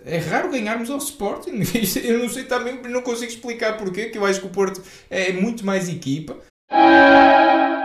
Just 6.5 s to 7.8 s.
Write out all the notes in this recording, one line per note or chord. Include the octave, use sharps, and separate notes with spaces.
C#4 E4 C#5 D#5 G5 G#5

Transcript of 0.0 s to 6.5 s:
É raro ganharmos ao Sporting. Eu não sei também, não consigo explicar porquê, que eu acho que o Porto é muito mais equipa.